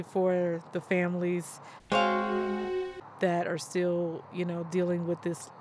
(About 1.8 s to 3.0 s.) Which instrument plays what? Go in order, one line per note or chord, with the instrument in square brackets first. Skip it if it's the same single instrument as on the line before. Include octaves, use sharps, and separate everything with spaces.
[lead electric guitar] G#3 [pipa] C4 [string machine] F#4 [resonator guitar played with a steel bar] G#4 C#5 F5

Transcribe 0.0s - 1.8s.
for the families